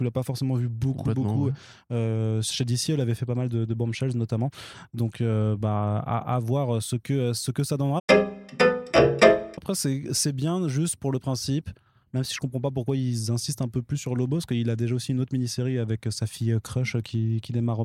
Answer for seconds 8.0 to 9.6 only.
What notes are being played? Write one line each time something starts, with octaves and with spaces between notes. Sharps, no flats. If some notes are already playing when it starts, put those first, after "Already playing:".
G3 C4 D#4 G#4 G#5
B3 A4 B4
A#2 C#3 C#4 E4
A3 D#4 E4 G#4 A4 C5